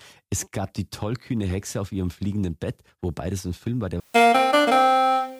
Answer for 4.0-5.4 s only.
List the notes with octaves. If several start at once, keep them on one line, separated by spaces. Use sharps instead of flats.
A#3
C4
D4
A#3
C4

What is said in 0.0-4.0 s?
Es gab die tollkühne Hexe auf ihrem fliegenden Bett, wobei das ein Film war, der